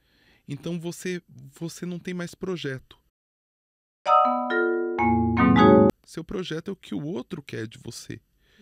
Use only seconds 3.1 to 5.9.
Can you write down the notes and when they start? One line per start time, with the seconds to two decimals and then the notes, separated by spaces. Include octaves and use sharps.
4.06 D5 D#5 F#5 A#5 D#6 E6
4.25 B3
4.50 F4 A4 A#6
4.98 E2 A2 A#3
5.37 G#2 B2 D#3 F#3 A#3 C4
5.56 G#3 A3 D#4 F#4 G#4 C#5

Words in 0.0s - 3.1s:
Então você, você não tem mais projeto.